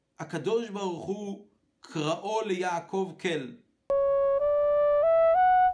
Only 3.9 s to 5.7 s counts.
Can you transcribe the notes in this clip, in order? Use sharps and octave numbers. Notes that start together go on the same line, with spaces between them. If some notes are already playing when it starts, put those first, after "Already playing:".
Already playing: C#5
D5
E5
F#5